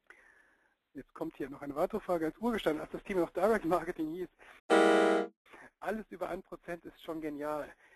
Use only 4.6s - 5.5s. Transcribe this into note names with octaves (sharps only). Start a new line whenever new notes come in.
G3 G#3 A#3 E4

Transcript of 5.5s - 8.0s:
Alles über 1% ist schon genial.